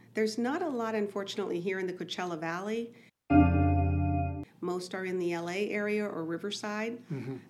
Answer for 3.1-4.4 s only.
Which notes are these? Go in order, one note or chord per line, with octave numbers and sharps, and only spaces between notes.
F2 C#3 D4 G4 F5 D#7